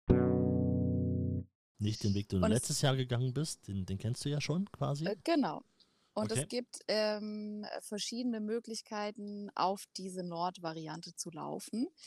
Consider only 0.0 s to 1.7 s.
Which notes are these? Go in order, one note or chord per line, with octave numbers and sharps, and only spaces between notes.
F#2 B2 D3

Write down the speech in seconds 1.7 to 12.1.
Nicht den Weg, den du letztes Jahr gegangen bist, den, den kennst du ja schon quasi. Äh, genau. Und okay. es gibt ähm, verschiedene Möglichkeiten, auf diese Nordvariante zu laufen.